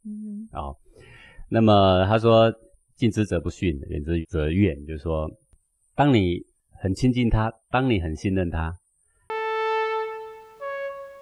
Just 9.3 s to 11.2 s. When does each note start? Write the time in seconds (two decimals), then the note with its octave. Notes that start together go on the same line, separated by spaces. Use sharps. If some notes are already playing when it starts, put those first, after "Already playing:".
Already playing: A4
10.61 C#5